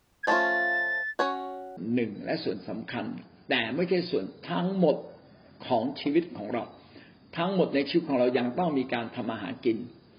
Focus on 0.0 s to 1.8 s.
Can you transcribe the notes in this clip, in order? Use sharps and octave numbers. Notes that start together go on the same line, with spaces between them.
G#6
F3 A3 C#4 F4 A6
C#4 F#4 C#5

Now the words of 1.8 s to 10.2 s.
หนึ่งและส่วนสำคัญแต่ไม่ใช่ส่วนทั้งหมดของชีวิตของเราทั้งหมดในชีวิตของเรายังต้องมีการทำอาหารกิน